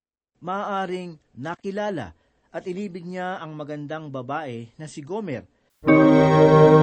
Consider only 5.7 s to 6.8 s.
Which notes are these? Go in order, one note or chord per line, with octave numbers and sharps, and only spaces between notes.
D#3 C4 D#4 G4 C#5